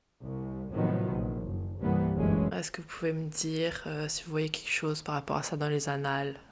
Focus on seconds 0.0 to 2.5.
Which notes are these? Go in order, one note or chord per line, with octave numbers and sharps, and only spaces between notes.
C2
A2 C3 D#3 F3 F#3 B3
A#1
F#1
C2 G2 E3 G3 A#3 B3
F#1 D2 G#2 E3 G#3 C#4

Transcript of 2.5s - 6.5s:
Est-ce que vous pouvez me dire euh, si vous voyez quelque chose par rapport à ça dans les annales,